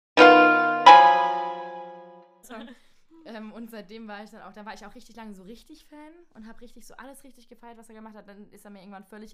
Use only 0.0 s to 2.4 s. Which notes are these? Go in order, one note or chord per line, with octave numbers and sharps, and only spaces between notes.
D#3 B3 F4 F5
F3 F#3 G#5 B5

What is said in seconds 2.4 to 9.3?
Song. ähm, und seitdem war ich dann auch, da war ich auch richtig lange so richtig Fan und habe richtig so alles richtig gefeiert, was er gemacht hat. Dann ist er mir irgendwann völlig